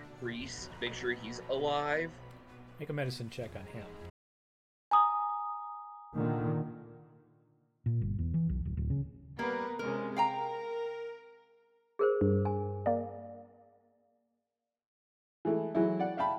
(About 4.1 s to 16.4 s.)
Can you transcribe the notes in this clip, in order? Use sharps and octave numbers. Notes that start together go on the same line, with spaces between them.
G#5 A#5 D#6
A#2 D3 D#3
A#2
G1
E2
E3
B1
D1
D1
C#3
G3 A#3 B3 A#4 B4
C3 G#3 C#4 A#4
A#4 F5 G5 A#5
G#4 A#4 C5
G2
G#5
A#3 D5
E3 G#3 A3 E4
E3 F#3 G#3 E4
D5 F#5
E5 F5 G5 A5 B5